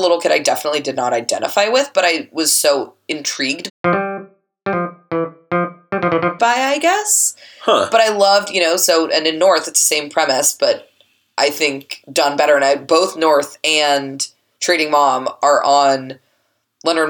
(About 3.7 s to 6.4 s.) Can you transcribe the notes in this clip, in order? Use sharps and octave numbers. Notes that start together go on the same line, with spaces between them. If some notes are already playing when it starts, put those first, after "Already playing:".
F3
G3
G3
F3
E3
F3
G3
F3
E3
F3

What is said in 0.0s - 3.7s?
little kid I definitely did not identify with, but I was so intrigued